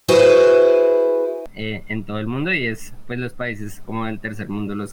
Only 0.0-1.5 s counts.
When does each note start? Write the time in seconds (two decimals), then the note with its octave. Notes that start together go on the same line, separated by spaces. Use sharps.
0.08 E4 F#4 G#4 B4 C5